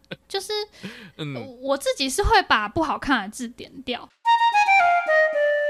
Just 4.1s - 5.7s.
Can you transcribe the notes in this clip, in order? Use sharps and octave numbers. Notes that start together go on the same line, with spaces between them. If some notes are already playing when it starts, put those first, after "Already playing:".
A#5
A#5
G#5
G5
F5
D#5
D5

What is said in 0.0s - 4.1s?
就是嗯我自己是会把不好看的字点掉。